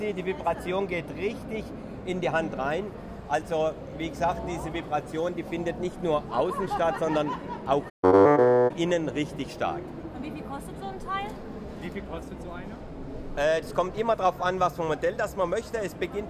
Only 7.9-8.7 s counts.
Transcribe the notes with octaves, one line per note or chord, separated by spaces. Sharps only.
F#2
G2
D3
B2